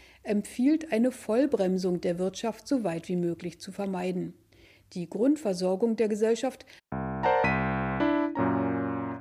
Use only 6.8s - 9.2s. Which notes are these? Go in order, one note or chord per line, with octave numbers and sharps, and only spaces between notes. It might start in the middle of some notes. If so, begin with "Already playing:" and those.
C2
A#4 C5 D5 F#5 A5 A#5
C2 C5 B6 D#7
D4 E4
F#2 A#2 C#4 A#5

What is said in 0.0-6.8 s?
empfiehlt eine Vollbremsung der Wirtschaft so weit wie möglich zu vermeiden. Die Grundversorgung der Gesellschaft